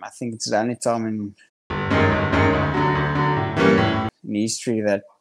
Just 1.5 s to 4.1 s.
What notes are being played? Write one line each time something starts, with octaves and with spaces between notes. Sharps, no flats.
G1
F#2 D#3 G#3 C#4
G1
F#2 D#3 G#3 C#4
D2
D3 F#3
D2
D3 F#3
A2
E3 G3 A#3 C#4
A2